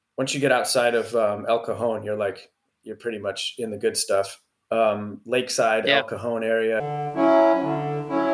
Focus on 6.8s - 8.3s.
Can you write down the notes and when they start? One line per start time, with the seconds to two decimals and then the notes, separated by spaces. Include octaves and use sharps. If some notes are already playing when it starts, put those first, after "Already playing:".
Already playing: D3
7.15 F#3 C#4 E4
7.62 D3
8.08 F#3 C#4 E4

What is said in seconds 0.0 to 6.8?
Once you get outside of um, El Cajon, you're like you're pretty much in the good stuff. Um, Lakeside, Yeah. El Cajon area.